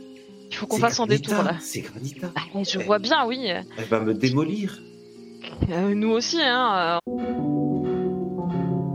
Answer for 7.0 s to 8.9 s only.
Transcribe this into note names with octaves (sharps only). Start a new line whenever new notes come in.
B3
B3
D3
B3
F#3
F#3
F4
F4
F3
C#3
C#3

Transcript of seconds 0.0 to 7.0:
Il faut qu'on fasse en Granita, détour là. C'est Granita. Ah, mais je vois bien, oui. Elle va me démolir. Euh, nous aussi, hein.